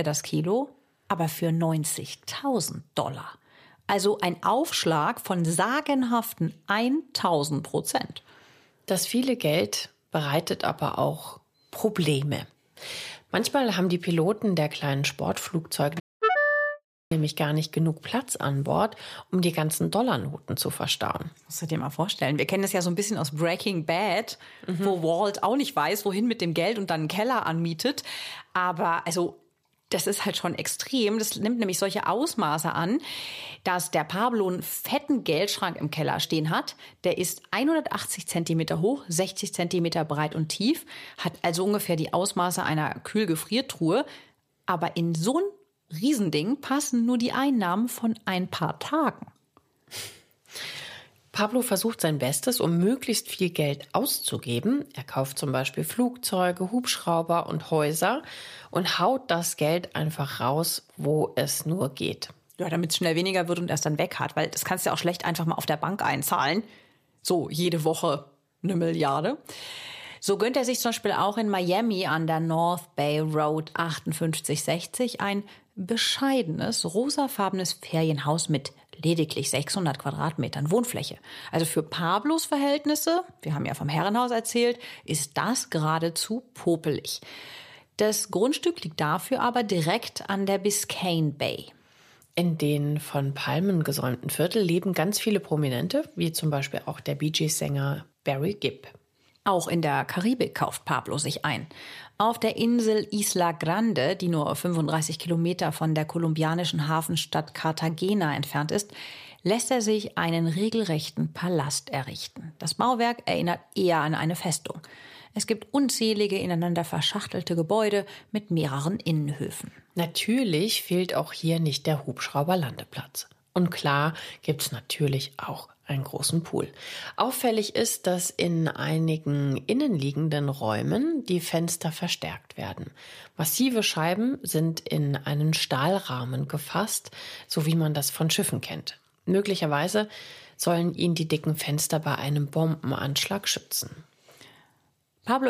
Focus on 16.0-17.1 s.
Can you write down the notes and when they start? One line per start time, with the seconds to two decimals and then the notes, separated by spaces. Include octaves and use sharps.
16.23 A4
16.29 F#5
16.35 D5